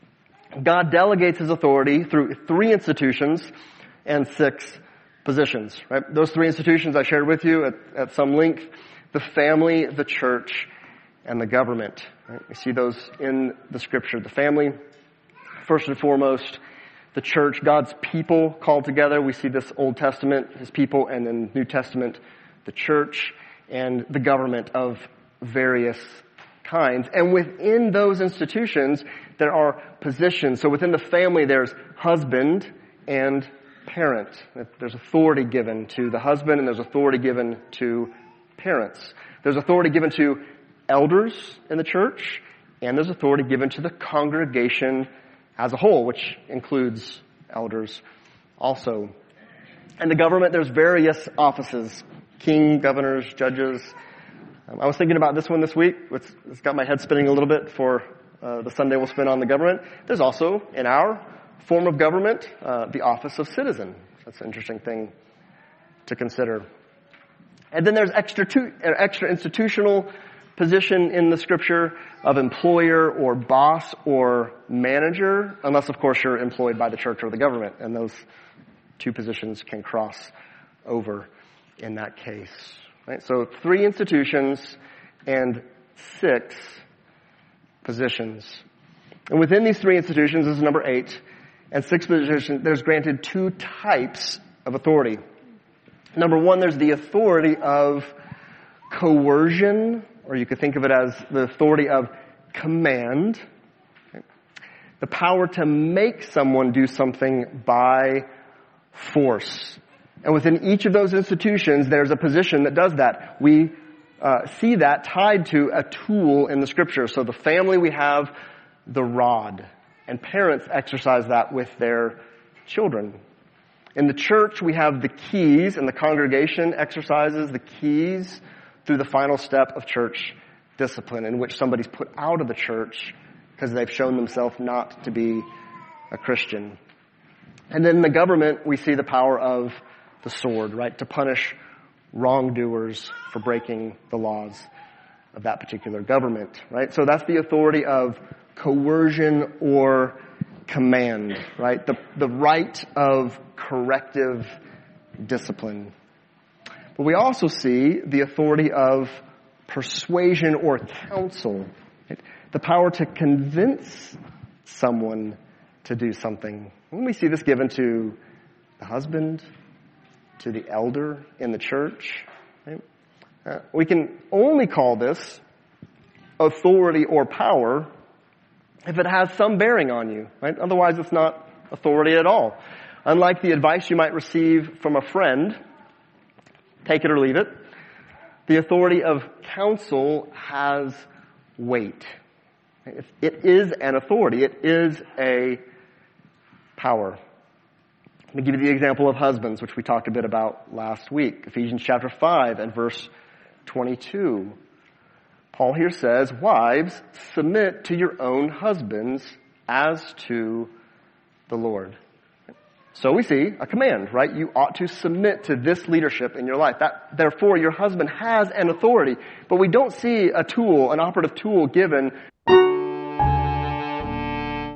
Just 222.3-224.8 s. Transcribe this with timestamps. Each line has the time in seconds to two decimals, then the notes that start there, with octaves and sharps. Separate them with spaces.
222.48 D3 F#4 A#5
223.19 D2 C#3 G#5
224.00 D#1 D3 C#4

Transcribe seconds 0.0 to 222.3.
God delegates his authority through three institutions and six positions, right? Those three institutions I shared with you at, at some length, the family, the church, and the government. Right? We see those in the scripture. The family, first and foremost, the church, God's people called together. We see this Old Testament, His people, and then New Testament, the church and the government of various kinds. And within those institutions, there are positions. So within the family, there's husband and parent. There's authority given to the husband and there's authority given to parents. There's authority given to elders in the church and there's authority given to the congregation as a whole, which includes elders also. In the government, there's various offices. King, governors, judges. Um, I was thinking about this one this week. It's, it's got my head spinning a little bit for uh, the Sunday we'll spend on the government. There's also, in our form of government, uh, the office of citizen. That's an interesting thing to consider. And then there's extra, tu- uh, extra institutional position in the scripture of employer or boss or manager, unless of course you're employed by the church or the government, and those two positions can cross over in that case. Right? So three institutions and six positions. And within these three institutions, this is number eight, and six positions, there's granted two types of authority. Number one, there's the authority of coercion, or you could think of it as the authority of command. The power to make someone do something by force. And within each of those institutions, there's a position that does that. We uh, see that tied to a tool in the scripture. So the family we have the rod, and parents exercise that with their children. In the church, we have the keys, and the congregation exercises the keys through the final step of church discipline, in which somebody's put out of the church because they've shown themselves not to be a Christian. And then in the government, we see the power of the sword, right? To punish wrongdoers for breaking the laws of that particular government, right? So that's the authority of coercion or command, right? The, the right of corrective discipline. But we also see the authority of persuasion or counsel, the power to convince someone to do something. And we see this given to the husband, to the elder in the church. Right? Uh, we can only call this authority or power if it has some bearing on you, right? Otherwise it's not authority at all. Unlike the advice you might receive from a friend, take it or leave it, the authority of counsel has weight. It is an authority. It is a power. Let me give you the example of husbands, which we talked a bit about last week. Ephesians chapter 5 and verse 22. Paul here says, wives, submit to your own husbands as to the Lord. So we see a command, right? You ought to submit to this leadership in your life. That, therefore, your husband has an authority. But we don't see a tool, an operative tool given